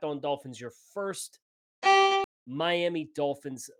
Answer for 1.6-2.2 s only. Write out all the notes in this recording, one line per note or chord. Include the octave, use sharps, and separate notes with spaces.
G4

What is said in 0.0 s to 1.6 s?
On Dolphins your first